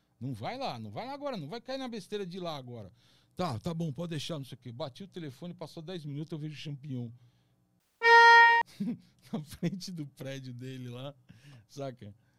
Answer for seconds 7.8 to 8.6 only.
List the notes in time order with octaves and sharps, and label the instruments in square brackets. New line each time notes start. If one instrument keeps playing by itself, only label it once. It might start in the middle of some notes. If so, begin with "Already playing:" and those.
[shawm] A#4 [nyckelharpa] A#5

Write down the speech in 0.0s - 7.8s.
Não vai lá, não vai lá agora, não vai cair na besteira de ir lá agora. Tá, tá bom, pode deixar, não sei o quê. Bati o telefone, passou 10 minutos, eu vejo o Champion